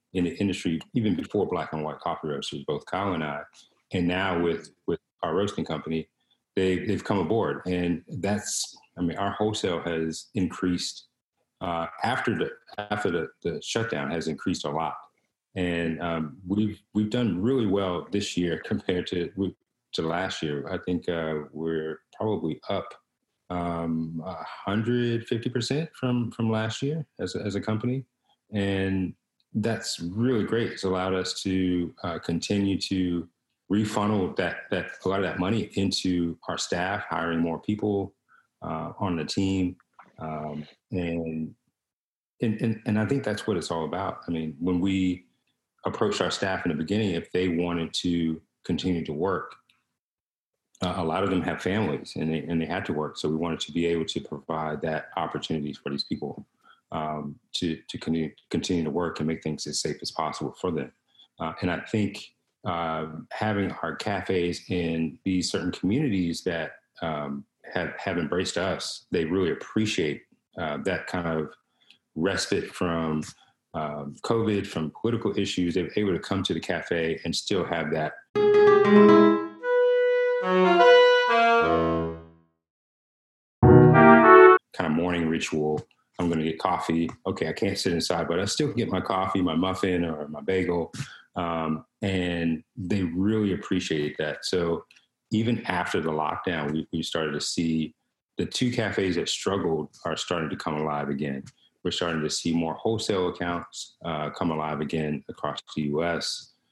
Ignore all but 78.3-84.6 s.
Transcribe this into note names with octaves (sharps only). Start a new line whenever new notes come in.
G#4
G#4
G4
G#3
E4
E4
B4
F#3
F4
B4
A#3
E2
B2 D#3
A#3 E4 G4
F#4 A4